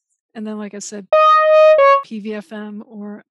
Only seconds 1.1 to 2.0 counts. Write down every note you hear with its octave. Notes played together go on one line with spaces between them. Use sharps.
D#5
C#5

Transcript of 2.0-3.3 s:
PVFM or